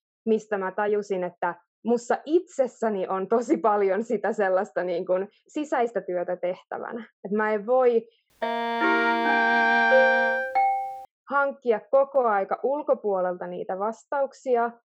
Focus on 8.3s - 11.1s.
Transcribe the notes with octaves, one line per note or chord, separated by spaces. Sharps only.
A#3 E5
E4 G4 A#4
D4 G5 G#5
C5
G5